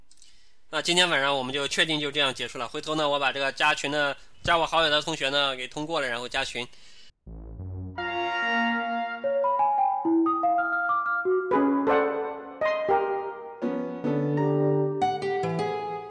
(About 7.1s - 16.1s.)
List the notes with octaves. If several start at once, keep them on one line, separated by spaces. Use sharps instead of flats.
A1
F#2
C#4 F4 A#4 F5 A#5
A#3
C#5
B5
G#5
G5
E4
D#6
F5
F6
F6
D6
F6
F#4
C#4 G#4 B4
A4 C5 D5 F#5
D#5 C6
G4 A#4
F3 B3 C#4
D3 B3 C#4 A4
G4 A#5
F#5
G4
E3
G#4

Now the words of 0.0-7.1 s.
那今天晚上我们就确定就这样结束了。回头呢，我把这个加群的、加我好友的同学呢给通过了，然后加群。